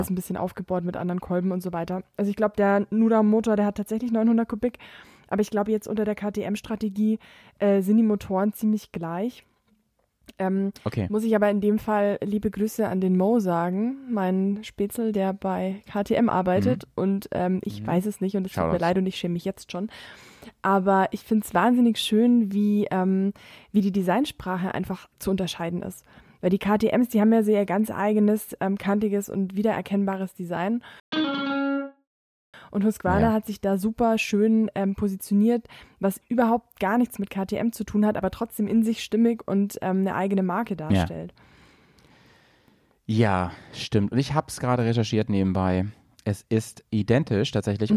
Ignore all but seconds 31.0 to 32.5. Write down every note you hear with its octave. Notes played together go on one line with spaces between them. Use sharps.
D#4
C#4
C#4
C#4